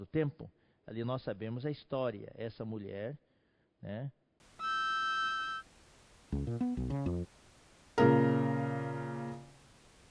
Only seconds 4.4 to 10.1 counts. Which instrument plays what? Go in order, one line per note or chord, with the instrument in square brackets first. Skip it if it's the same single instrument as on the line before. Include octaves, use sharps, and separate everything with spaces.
[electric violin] E6 G6
[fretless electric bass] C#2
A#2
B3
B1
C#3
F2
[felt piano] A#2 C#3 A#4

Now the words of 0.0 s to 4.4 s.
do tempo. Ali nós sabemos a história. Essa mulher né,